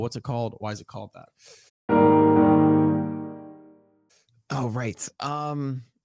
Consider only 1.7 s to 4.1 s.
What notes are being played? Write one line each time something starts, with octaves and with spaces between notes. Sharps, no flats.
G#2 D#3 G3 A#3 A#4
G#2 D#3 G3 A#3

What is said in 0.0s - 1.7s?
What's it called? Why is it called that?